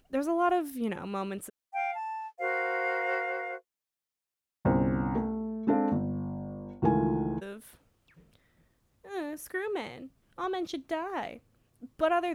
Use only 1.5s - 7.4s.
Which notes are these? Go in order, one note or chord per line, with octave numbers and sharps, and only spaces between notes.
F5 G5
A5
F#4 A#4 C5 F5
G1 C2 C#4 C5
A3
G#3 C4 D4 A4 F5
G1
C#2 D#3 E3 A3 F4 G#5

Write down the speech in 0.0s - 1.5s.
there's a lot of you know moments